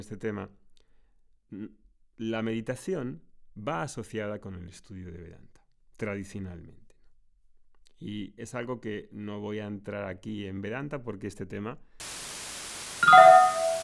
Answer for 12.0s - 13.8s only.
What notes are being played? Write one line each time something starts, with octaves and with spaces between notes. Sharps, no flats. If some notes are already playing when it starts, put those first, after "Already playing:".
F6
D#6
F#5
E5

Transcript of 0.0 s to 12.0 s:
este tema, la meditación va asociada con el estudio de Vedanta, tradicionalmente. Y es algo que no voy a entrar aquí en Vedanta porque este tema